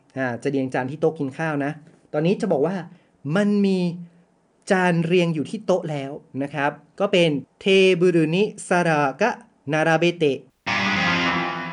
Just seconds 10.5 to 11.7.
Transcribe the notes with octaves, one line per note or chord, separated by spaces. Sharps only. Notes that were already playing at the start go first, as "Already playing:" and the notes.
G2 A#2
G#3
F2
F3
E3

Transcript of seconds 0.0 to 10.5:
อ่าจะเรียงจานที่โต๊ะกินข้าวนะตอนนี้จะบอกว่ามันมีจานเรียงอยู่ที่โต๊ะแล้วนะครับ ก็เป็นเทบุรุนิซารากะนาราเบเต